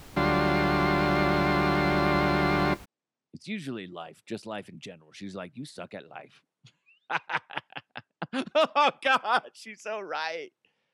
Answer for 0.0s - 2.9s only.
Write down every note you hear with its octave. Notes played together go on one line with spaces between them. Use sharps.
D2 F#3 G3 D4 F4 C6